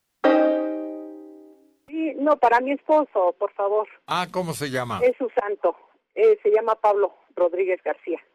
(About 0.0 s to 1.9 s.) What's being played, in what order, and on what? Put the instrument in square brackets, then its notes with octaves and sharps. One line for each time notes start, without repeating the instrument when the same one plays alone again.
[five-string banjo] C#4 D#4 G4 C5 D#5